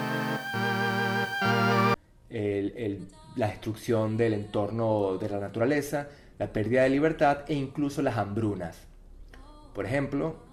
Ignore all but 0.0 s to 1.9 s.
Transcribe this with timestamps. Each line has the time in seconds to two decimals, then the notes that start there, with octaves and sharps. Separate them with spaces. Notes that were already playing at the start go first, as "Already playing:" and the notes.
Already playing: C3 D#3 A3 G5
0.53 A#2 G3
1.42 A#2 G3 F5
1.71 D5